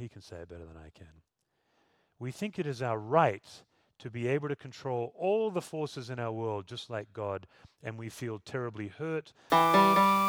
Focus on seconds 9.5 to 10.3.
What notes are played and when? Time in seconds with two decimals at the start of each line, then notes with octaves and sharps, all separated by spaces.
9.52 E3 D6
9.74 G3
9.96 G3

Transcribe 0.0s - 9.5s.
He can say it better than I can. We think it is our right to be able to control all the forces in our world just like God, and we feel terribly hurt,